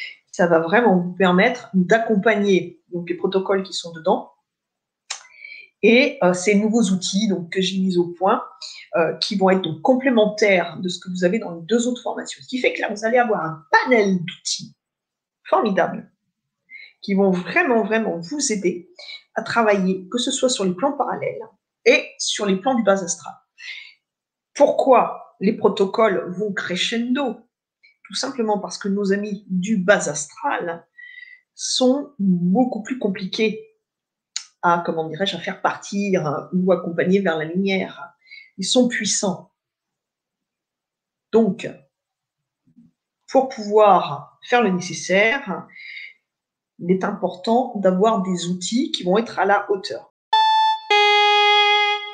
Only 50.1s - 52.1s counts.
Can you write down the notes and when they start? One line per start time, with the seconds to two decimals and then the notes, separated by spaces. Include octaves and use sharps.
50.33 A5
50.91 G#4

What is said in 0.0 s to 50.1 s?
Ça va vraiment vous permettre d'accompagner les protocoles qui sont dedans et euh, ces nouveaux outils que j'ai mis au point, euh, qui vont être complémentaires de ce que vous avez dans les deux autres formations. Ce qui fait que là, vous allez avoir un panel d'outils formidables qui vont vraiment, vraiment vous aider à travailler, que ce soit sur les plans parallèles, et sur les plans du bas astral. Pourquoi les protocoles vont crescendo? Tout simplement parce que nos amis du bas astral sont beaucoup plus compliqués à, comment dirais-je, à faire partir ou accompagner vers la lumière. Ils sont puissants. Donc, pour pouvoir faire le nécessaire, il est important d'avoir des outils qui vont être à la hauteur.